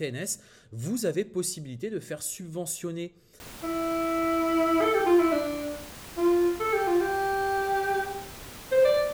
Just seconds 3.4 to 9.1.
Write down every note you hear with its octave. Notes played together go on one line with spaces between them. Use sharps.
E4
A4
G4
F4
E4
D4
F4
A4
G4
F4
G4
C5
D5